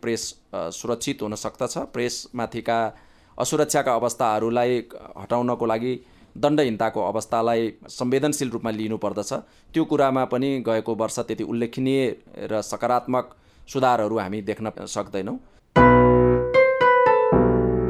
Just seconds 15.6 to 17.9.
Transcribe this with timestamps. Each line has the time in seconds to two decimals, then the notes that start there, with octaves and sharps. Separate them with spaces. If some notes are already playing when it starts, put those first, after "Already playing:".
15.76 B1 B2 F#3 B3 B4
16.54 C5
16.81 B4
17.06 A4
17.32 B1 B2 G3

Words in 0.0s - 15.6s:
प्रेस सुरक्षित हुन सक्दछ। प्रेसमाथिका असुरक्षाका अवस्थाहरूलाई हटाउनको लागि दण्डहीनताको अवस्थालाई संवेदनशील रूपमा लिनुपर्दछ। त्यो कुरामा पनि गएको वर्ष त्यति उल्लेखनीय र सकारात्मक सुधारहरू हामी देख्न सक्दैनौँ।